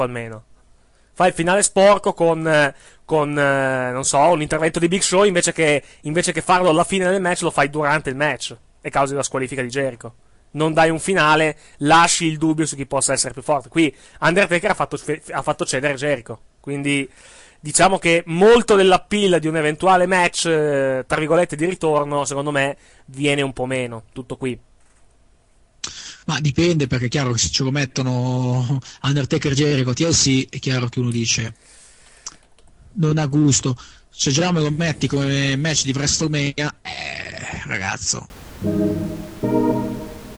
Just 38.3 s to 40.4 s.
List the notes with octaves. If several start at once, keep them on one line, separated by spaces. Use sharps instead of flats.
G2 E3 G#3 D#4
B2 G#3 D#4 A#4